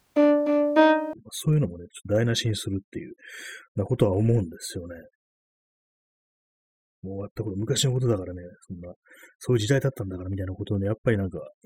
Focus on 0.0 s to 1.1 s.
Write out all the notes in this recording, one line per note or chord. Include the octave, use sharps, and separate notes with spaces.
D4
D4
D#4